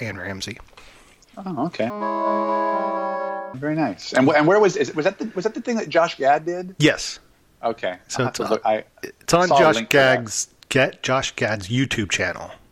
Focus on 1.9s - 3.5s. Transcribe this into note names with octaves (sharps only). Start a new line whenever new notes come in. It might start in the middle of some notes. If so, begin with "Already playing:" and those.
Already playing: G#3
E4 C#5
G#3
E4
G3
G3
G3